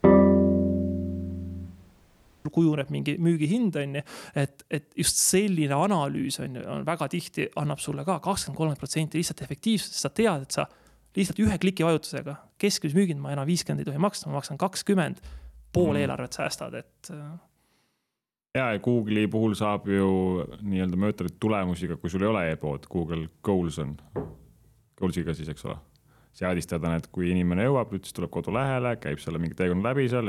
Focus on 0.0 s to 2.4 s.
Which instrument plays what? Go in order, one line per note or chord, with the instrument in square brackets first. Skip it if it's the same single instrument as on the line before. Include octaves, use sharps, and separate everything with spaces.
[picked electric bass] F2 G3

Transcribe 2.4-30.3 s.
sul kujuneb mingi müügihind, on ju. et, et just selline analüüs on ju, on väga tihti annab sulle ka kakskümmend, kolmkümmend protsenti lihtsalt efektiivsust, sa tead, et sa lihtsalt ühe kliki vajutusega, keskmise müügind ma enam viiskümmend ei tohi maksta, ma maksan kakskümmend, pool mm. eelarvet säästad, et ja, ja Google'i puhul saab ju nii-öelda mõõta tulemusi ka, kui sul ei ole e-pood, Google Goals on. Goals'iga siis, eks ole. seadistada need, kui inimene jõuab, nüüd siis tuleb kodulehele, käib selle mingi teekonna läbi seal,